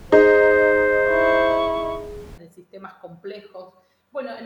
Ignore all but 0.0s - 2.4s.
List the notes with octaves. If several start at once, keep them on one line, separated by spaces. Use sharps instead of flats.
D#4 G#4 C5
E4 C#6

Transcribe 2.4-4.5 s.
de sistemas complejos. Bueno, en